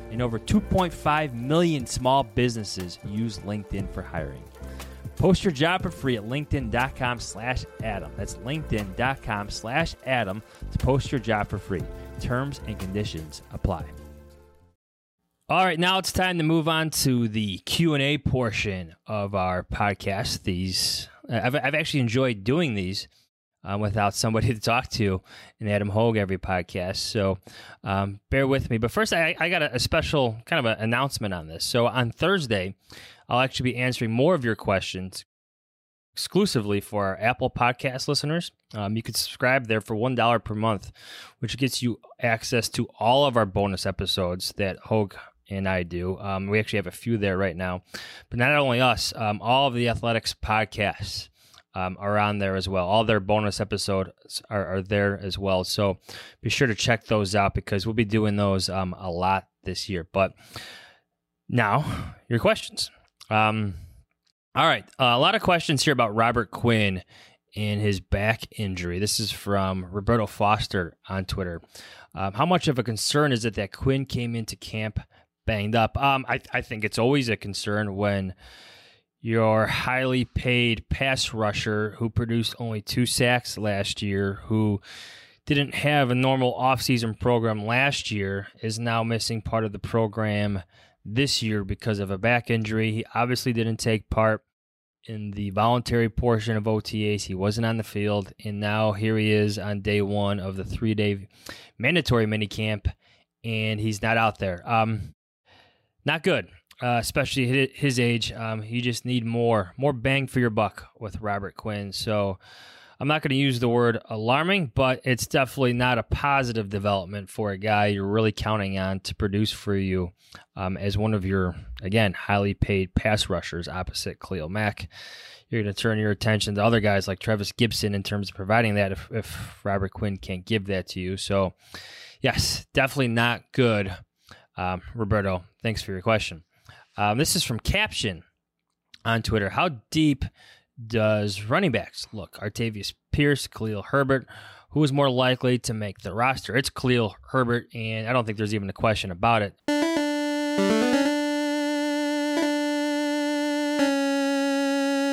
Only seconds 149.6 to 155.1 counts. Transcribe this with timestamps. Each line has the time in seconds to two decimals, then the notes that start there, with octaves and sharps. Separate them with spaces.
149.68 D4
149.82 E4
149.97 D4
150.58 G3
150.70 A3
150.82 B3
150.93 C#4
151.05 D4
152.37 E4
152.42 D4
153.79 C#4